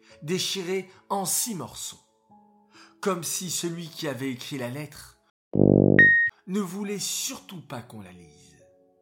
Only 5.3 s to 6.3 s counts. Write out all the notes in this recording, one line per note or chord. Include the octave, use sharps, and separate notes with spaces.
G1
A#6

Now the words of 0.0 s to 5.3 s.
déchirée en six morceaux. Comme si celui qui avait écrit la lettre